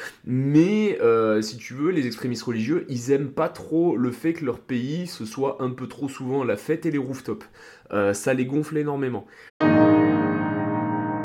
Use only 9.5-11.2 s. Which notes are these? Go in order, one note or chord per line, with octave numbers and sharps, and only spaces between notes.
A#1 G#2 D#3 A#3 D#4 D#5